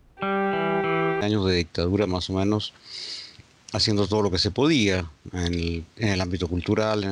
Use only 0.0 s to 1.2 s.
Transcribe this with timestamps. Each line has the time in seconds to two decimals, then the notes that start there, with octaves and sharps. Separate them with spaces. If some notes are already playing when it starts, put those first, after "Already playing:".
0.22 G3 G4
0.53 E3
0.84 E3